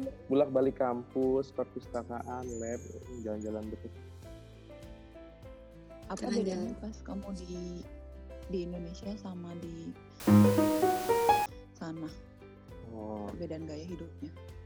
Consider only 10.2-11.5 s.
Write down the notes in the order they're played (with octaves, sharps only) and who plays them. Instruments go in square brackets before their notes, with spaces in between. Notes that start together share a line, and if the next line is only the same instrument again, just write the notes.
[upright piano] G#2
B4
D#4
F#4
A#4
G#5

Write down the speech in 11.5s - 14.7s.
sana? oh Perbedaan gaya hidupnya.